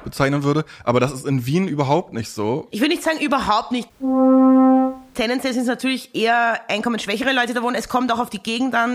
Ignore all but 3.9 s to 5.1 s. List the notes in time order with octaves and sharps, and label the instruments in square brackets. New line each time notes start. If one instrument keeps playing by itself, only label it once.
[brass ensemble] C4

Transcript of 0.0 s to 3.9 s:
bezeichnen würde. Aber das ist in Wien überhaupt nicht so. Ich würde nicht sagen überhaupt nicht.